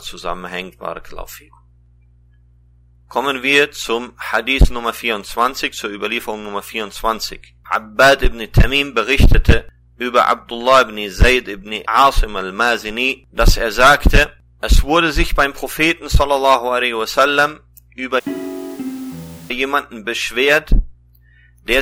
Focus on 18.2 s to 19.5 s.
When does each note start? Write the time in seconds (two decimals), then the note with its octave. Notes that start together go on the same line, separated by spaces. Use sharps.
18.27 C#4 E4 F#4 G#4
18.79 C4
19.12 E2